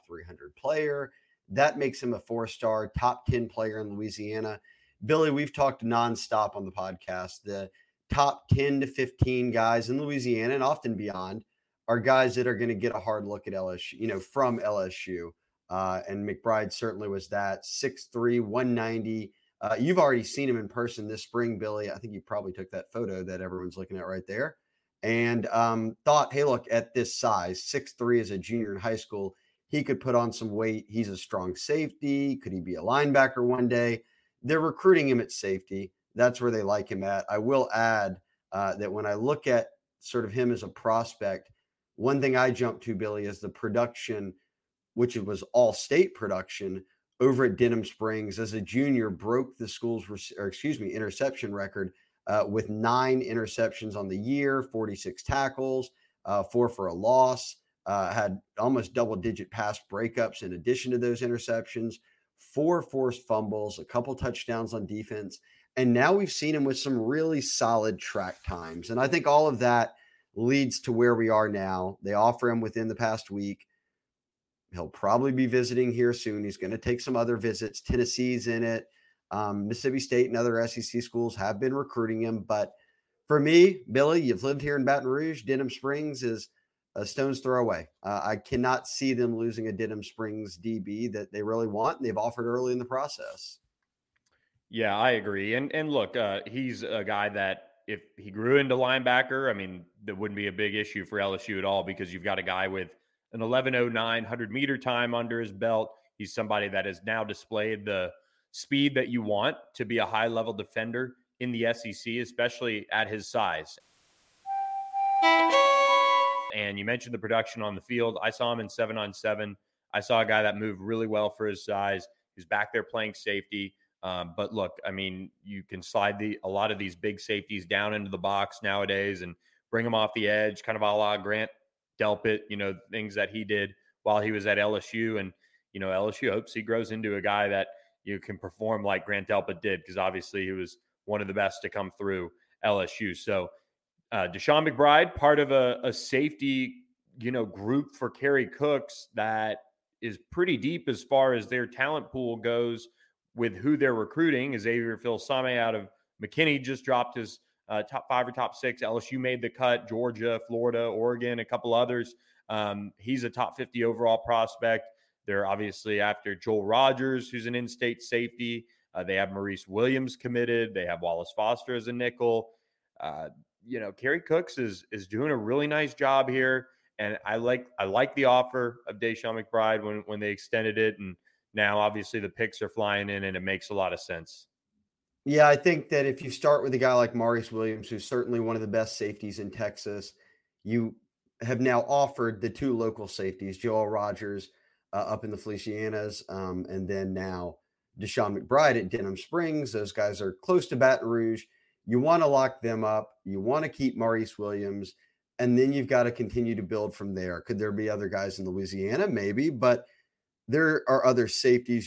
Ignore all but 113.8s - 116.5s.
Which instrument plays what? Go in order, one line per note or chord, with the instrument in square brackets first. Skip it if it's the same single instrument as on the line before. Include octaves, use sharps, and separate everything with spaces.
[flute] G5
G5
[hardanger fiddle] E4
C#5
[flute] B5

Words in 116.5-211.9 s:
And you mentioned the production on the field. I saw him in seven on seven. I saw a guy that moved really well for his size. He's back there playing safety. Um, but look, I mean, you can slide the a lot of these big safeties down into the box nowadays and bring them off the edge, kind of a la Grant Delpit, you know, things that he did while he was at LSU. And you know, LSU hopes he grows into a guy that you can perform like Grant Delpit did, because obviously he was one of the best to come through LSU. So uh, Deshaun McBride, part of a, a safety, you know, group for Kerry Cooks that is pretty deep as far as their talent pool goes with who they're recruiting. Xavier Filsaime out of McKinney just dropped his uh, top five or top six. LSU made the cut. Georgia, Florida, Oregon, a couple others. Um, he's a top 50 overall prospect. They're obviously after Joel Rogers, who's an in state safety. Uh, they have Maurice Williams committed. They have Wallace Foster as a nickel. Uh, you know, Kerry Cooks is is doing a really nice job here, and I like I like the offer of Deshaun McBride when when they extended it, and now obviously the picks are flying in, and it makes a lot of sense. Yeah, I think that if you start with a guy like Maurice Williams, who's certainly one of the best safeties in Texas, you have now offered the two local safeties, Joel Rogers uh, up in the Felicianas, um, and then now Deshaun McBride at Denham Springs. Those guys are close to Baton Rouge. You want to lock them up. You want to keep Maurice Williams. and then you've got to continue to build from there. Could there be other guys in Louisiana? Maybe, but there are other safeties.